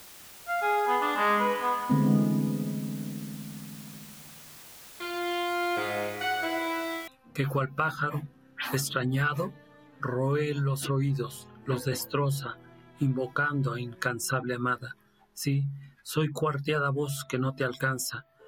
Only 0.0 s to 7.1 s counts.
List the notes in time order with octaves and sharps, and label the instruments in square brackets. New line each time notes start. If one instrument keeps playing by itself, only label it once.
[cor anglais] F5
G#4
B3
D4
G#3
B4
B3
[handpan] D3 E3 G#3 A3 B3 C4
[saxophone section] F4
G#2
F#5
E4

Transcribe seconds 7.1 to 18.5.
que cual pájaro, extrañado, roe los oídos, los destroza, invocando a incansable amada. Sí, soy cuarteada voz que no te alcanza,